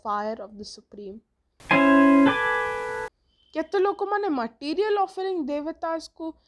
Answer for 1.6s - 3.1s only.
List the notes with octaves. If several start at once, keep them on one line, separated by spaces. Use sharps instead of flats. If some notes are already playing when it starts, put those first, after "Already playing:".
C#4 E4 C5 G#5
A4 B4 G#5 D6